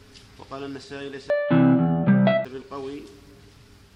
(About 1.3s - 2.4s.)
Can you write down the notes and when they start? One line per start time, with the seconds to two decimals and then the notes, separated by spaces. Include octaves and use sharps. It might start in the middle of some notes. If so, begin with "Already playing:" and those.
Already playing: D5
1.51 C3 E3
1.79 E2
2.07 C3 G3
2.27 E5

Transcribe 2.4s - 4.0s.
بالقوي.